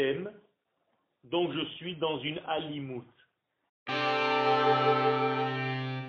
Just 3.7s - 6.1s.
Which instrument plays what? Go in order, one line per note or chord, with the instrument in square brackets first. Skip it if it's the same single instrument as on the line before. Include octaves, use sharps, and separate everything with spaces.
[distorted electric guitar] C3 [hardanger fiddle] D4 [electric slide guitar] G4 [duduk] A4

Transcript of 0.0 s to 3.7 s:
aime. Donc je suis dans une alimout.